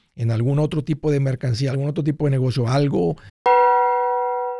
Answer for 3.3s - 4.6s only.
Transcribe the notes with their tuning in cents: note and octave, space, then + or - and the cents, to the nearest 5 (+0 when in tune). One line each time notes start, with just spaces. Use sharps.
B4 +0 F#5 +40 B5 -40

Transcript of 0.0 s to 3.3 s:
en algún otro tipo de mercancía, algún otro tipo de negocio, algo,